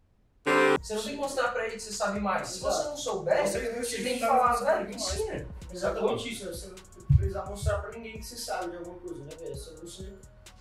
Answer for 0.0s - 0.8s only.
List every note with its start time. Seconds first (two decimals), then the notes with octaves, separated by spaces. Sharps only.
0.46 D3 G3 C4 G4 C5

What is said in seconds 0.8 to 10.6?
Você não tem que mostrar pra ele que você sabe mais. Se Exato. você não souber, Você- você tem que falar, velho, me ensina. Exatamente isso, você não precisa mostrar pra ninguém que você sabe de alguma coisa, né, velho? Só você,